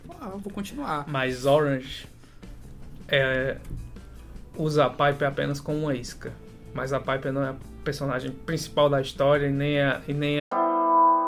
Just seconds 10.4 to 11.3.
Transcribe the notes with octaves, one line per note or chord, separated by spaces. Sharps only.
G3 B3 E4 C5